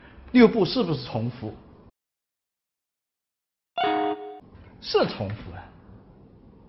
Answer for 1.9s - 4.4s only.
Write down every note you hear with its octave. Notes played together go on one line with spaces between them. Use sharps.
D#4 G#4 F5 F#5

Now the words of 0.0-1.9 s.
六部是不是重复？